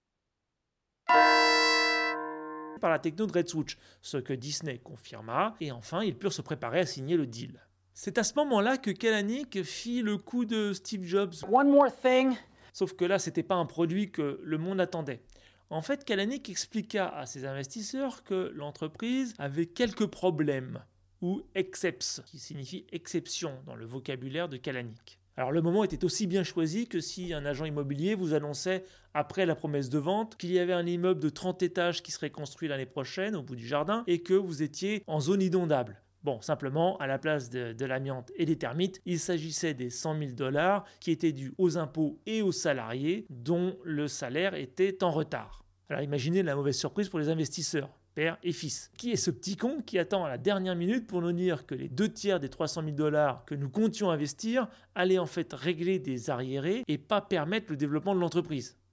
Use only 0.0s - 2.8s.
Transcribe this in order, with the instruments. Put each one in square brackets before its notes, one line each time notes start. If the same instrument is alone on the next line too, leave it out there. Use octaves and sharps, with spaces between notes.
[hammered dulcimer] D#3 F4 [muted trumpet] E5 [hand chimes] B5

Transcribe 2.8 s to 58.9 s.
par la techno de Red Switch, ce que Disney confirma, et enfin ils purent se préparer à signer le deal. C'est à ce moment-là que Kalanick fit le coup de Steve Jobs. One more thing. Sauf que là, c'était pas un produit que le monde attendait. En fait, Kalanick expliqua à ses investisseurs que l'entreprise avait quelques problèmes ou exceps, qui signifie exception dans le vocabulaire de Kalanick. Alors le moment était aussi bien choisi que si un agent immobilier vous annonçait, après la promesse de vente, qu'il y avait un immeuble de 30 étages qui serait construit l'année prochaine au bout du jardin et que vous étiez en zone inondable. Bon, simplement, à la place de, de l'amiante et des termites, il s'agissait des 100 000 dollars qui étaient dus aux impôts et aux salariés dont le salaire était en retard. Alors imaginez la mauvaise surprise pour les investisseurs père et fils. Qui est ce petit con qui attend à la dernière minute pour nous dire que les deux tiers des 300 000 dollars que nous comptions investir allaient en fait régler des arriérés et pas permettre le développement de l'entreprise?